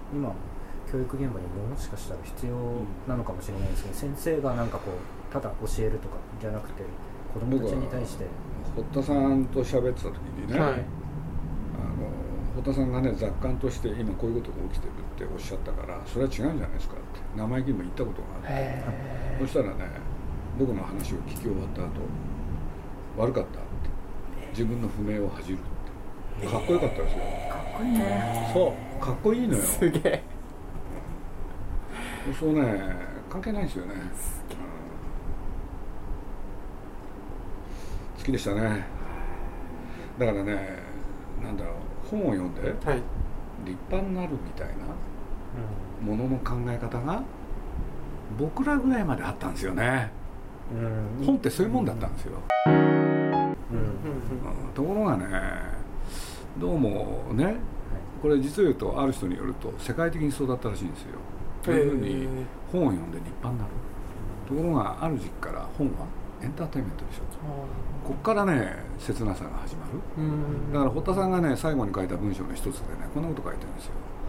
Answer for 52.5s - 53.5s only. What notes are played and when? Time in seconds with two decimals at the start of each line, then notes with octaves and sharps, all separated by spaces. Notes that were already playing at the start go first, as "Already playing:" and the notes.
Already playing: D#5 F#5
52.66 D#3 F#3 C#4
53.32 G#5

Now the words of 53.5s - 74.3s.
うん。うん、ところがねどうもねこれ実を言うとある人によると世界的にそうだったらしいんですよ。というふうに本を読んで立派になる。ところがある時期から本はエンターテインメントでしょ。こっからね切なさが始まる。だから堀田さんがね最後に書いた文章の一つでねこんなこと書いてるんですよ。